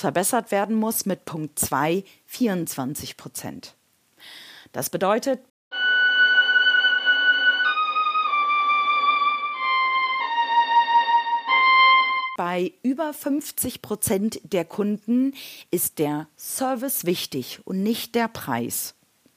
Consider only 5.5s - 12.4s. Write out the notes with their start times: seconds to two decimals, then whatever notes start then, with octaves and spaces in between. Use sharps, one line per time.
5.73 F#6
7.01 F#6
7.65 D#6
8.29 D6
9.56 C6
10.20 A#5
11.48 C6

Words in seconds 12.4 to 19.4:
bei über 50 Prozent der Kunden ist der Service wichtig und nicht der Preis.